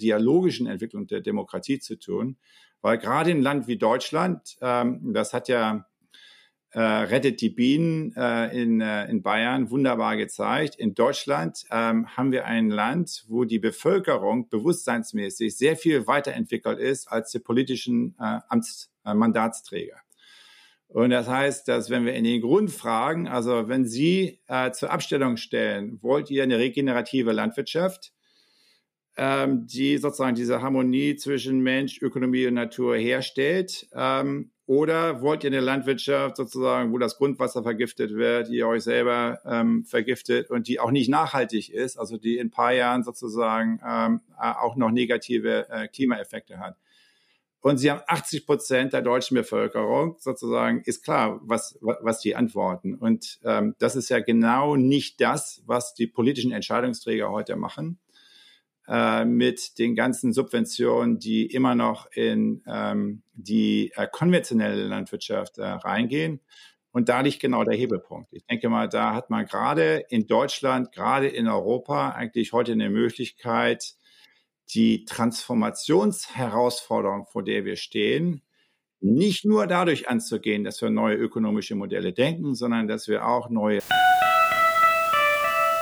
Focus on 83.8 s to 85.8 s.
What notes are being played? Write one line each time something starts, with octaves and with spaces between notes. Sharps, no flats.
F#5
E5
E5
E5
D5
E5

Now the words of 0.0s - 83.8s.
dialogischen Entwicklung der Demokratie zu tun. Weil gerade in Land wie Deutschland, ähm, das hat ja äh, Rettet die Bienen äh, in, äh, in Bayern wunderbar gezeigt. In Deutschland ähm, haben wir ein Land, wo die Bevölkerung bewusstseinsmäßig sehr viel weiterentwickelt ist als die politischen äh, Amtsmandatsträger. Äh, und das heißt, dass wenn wir in den Grundfragen, also wenn Sie äh, zur Abstellung stellen, wollt ihr eine regenerative Landwirtschaft, ähm, die sozusagen diese Harmonie zwischen Mensch, Ökonomie und Natur herstellt, ähm, oder wollt ihr eine Landwirtschaft sozusagen, wo das Grundwasser vergiftet wird, die ihr euch selber ähm, vergiftet und die auch nicht nachhaltig ist, also die in ein paar Jahren sozusagen ähm, auch noch negative äh, Klimaeffekte hat? Und sie haben 80 Prozent der deutschen Bevölkerung sozusagen, ist klar, was, was die antworten. Und ähm, das ist ja genau nicht das, was die politischen Entscheidungsträger heute machen äh, mit den ganzen Subventionen, die immer noch in ähm, die äh, konventionelle Landwirtschaft äh, reingehen. Und da liegt genau der Hebelpunkt. Ich denke mal, da hat man gerade in Deutschland, gerade in Europa eigentlich heute eine Möglichkeit, die Transformationsherausforderung, vor der wir stehen, nicht nur dadurch anzugehen, dass wir neue ökonomische Modelle denken, sondern dass wir auch neue